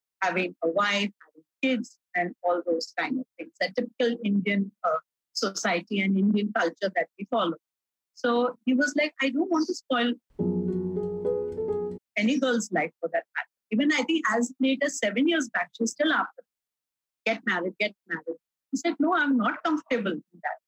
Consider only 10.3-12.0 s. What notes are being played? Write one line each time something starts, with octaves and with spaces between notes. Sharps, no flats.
F#2 F3 B3 G#4
F#4
G#4
G#4 B4
A4
G#4